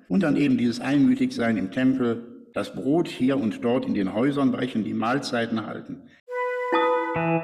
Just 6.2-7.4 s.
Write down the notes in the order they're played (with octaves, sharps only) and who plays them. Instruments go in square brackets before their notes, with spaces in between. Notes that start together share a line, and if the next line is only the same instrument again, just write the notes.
[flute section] B4
[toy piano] E4 A5 D#6
[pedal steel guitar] E3